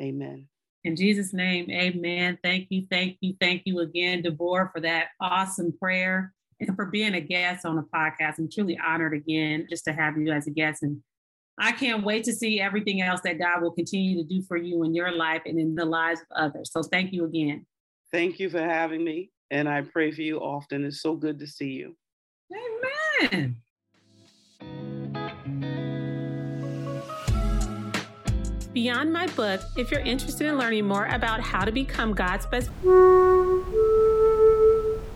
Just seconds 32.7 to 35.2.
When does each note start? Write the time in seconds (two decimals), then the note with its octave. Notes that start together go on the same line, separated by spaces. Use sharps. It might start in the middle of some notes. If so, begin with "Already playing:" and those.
32.84 F#4
33.73 A4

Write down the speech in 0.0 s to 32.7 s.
Amen. In Jesus' name, amen. Thank you, thank you, thank you again, Deborah, for that awesome prayer and for being a guest on the podcast. I'm truly honored again just to have you as a guest. And I can't wait to see everything else that God will continue to do for you in your life and in the lives of others. So thank you again. Thank you for having me. And I pray for you often. It's so good to see you. Amen. Beyond My Book if you're interested in learning more about how to become God's best